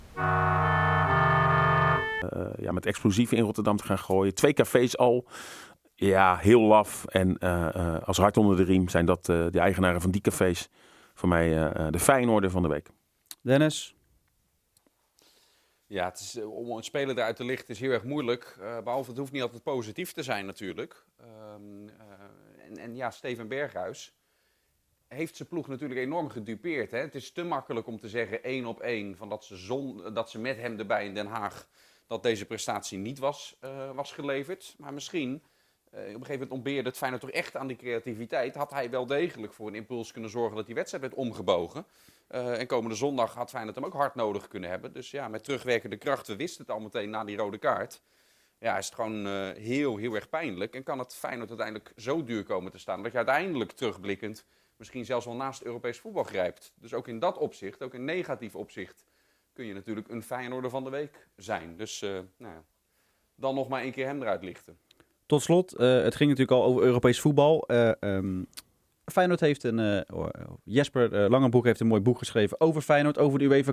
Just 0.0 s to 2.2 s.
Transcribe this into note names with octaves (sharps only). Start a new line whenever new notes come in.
F#2 D#3 F#4
A4
F2 C3 D#3 A4
A4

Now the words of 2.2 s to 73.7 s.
ja, met explosieven in Rotterdam te gaan gooien. Twee cafés al. Ja, heel laf. En eh, eh, als hart onder de riem zijn dat eh, de eigenaren van die cafés. Voor mij eh, eh, de Feyenoorder van de week. Dennis? Ja, het is, om een speler eruit te lichten is heel erg moeilijk. eh, behalve het hoeft niet altijd positief te zijn natuurlijk. Ehm, eh, en, en ja, Steven Berghuis heeft zijn ploeg natuurlijk enorm gedupeerd. Hè? Het is te makkelijk om te zeggen één op één van dat ze, zon, dat ze met hem erbij in Den Haag dat deze prestatie niet was, eh, was geleverd. Maar misschien, op een gegeven moment ontbeerde het Feyenoord toch echt aan die creativiteit. Had hij wel degelijk voor een impuls kunnen zorgen dat die wedstrijd werd omgebogen. Eh, en komende zondag had Feyenoord hem ook hard nodig kunnen hebben. Dus ja, met terugwerkende kracht, we wisten het al meteen na die rode kaart. Ja, is het gewoon eh, heel, heel erg pijnlijk. En kan het Feyenoord uiteindelijk zo duur komen te staan... dat je uiteindelijk terugblikkend misschien zelfs wel naast Europees voetbal grijpt. Dus ook in dat opzicht, ook in negatief opzicht... kun je natuurlijk een Feyenoorder van de week zijn. Dus eh, nou ja, dan nog maar één keer hem eruit lichten. Tot slot, eh, het ging natuurlijk al over Europees voetbal. Ehm, Feyenoord heeft een... eh, oh, eh, Jesper Langenbroek heeft een mooi boek geschreven over Feyenoord, over de UEFA